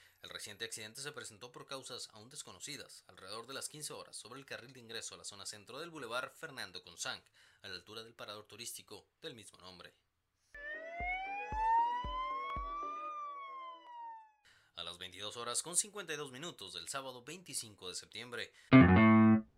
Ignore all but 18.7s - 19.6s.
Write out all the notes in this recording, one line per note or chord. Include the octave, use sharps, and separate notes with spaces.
C3
F2
F#2
A2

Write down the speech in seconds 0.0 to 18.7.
El reciente accidente se presentó por causas aún desconocidas, alrededor de las 15 horas, sobre el carril de ingreso a la zona centro del Boulevard Fernando Consang, a la altura del parador turístico del mismo nombre. A las 22 horas con 52 minutos del sábado 25 de septiembre